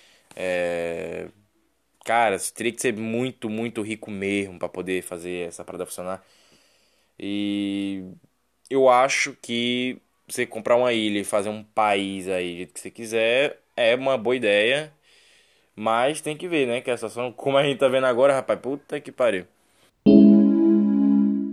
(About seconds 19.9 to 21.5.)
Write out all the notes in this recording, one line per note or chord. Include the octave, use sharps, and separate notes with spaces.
G#3 C#4 E4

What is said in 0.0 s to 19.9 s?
É... Cara, você teria que ser muito, muito rico mesmo pra poder fazer essa parada funcionar. E eu acho que você comprar uma ilha e fazer um país aí do jeito que você quiser é uma boa ideia. Mas tem que ver, né? Que a situação, como a gente tá vendo agora, rapaz, puta que pariu.